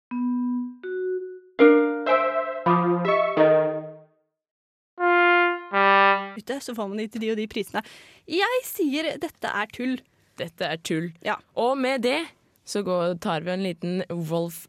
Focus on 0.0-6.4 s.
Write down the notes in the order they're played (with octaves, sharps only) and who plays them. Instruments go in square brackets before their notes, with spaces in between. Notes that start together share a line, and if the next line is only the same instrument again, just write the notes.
[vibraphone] B3
F#4
[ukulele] D4 A#4 F5
[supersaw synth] C5 E5 [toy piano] C#5 G#5 E6
[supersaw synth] F3 [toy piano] B5 D6 D#6
[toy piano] G4 D#5 [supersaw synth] E5 C#6
[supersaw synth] D#3 [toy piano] A4 D#5
[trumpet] F4
G3